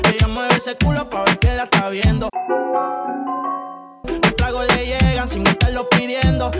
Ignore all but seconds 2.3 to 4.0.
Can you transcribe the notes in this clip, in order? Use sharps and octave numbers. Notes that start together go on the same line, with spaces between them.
F#5 A#5
C#4 F4 G#4 C5 G#5
C#5 F#5 G#5 C#6 E6
C#4 D4
C#5 F#5 C6
E5 C#6